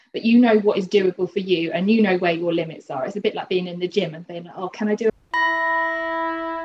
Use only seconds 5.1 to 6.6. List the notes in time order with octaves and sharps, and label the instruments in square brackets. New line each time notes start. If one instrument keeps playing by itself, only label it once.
[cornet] E4 [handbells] B5 A#6